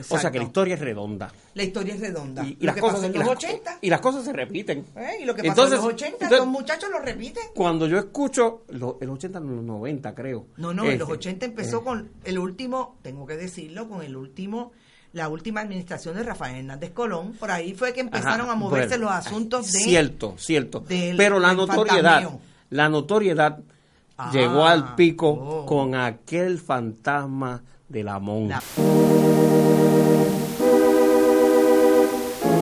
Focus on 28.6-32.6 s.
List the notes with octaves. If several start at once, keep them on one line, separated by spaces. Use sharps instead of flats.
D#3 G3 A#3
B3 D#4 G4 B4
E3 A3 C#4 F4 G#4